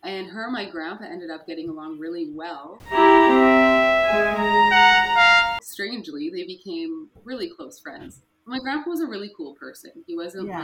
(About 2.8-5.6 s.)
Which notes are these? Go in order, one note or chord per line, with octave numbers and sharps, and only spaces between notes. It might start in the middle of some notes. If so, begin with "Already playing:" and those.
E4 G4 A#5
C4 E5
G#3 G#5
A#5
F#5
F5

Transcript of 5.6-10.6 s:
Strangely, they became really close friends. My grandpa was a really cool person. He wasn't Yeah.